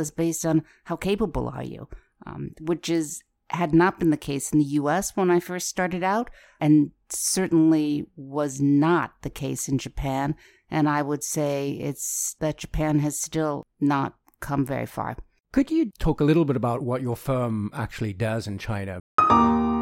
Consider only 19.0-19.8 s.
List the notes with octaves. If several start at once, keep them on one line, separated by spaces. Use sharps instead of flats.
D#6
D#2 A#5 D6